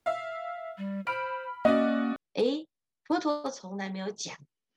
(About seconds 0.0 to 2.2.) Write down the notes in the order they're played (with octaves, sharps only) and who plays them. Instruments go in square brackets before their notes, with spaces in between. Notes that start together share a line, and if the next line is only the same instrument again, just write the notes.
[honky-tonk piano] E5 F5
[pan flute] G3
[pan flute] C5 [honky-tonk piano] B5 F6 D7
[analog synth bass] A#3 [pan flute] C#4 [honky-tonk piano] F#4 D5 [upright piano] D#5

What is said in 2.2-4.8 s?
诶，佛陀从来没有讲